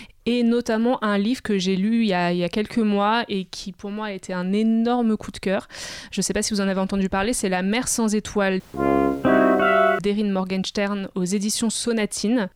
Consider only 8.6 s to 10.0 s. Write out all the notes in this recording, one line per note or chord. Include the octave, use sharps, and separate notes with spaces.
C#2 F4
G3 C4 D#4 E4 F#4
F#4 E5 F5